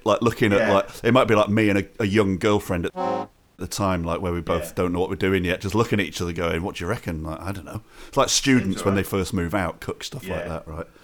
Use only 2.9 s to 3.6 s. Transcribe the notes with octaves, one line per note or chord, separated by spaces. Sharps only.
G#2 F#3 C4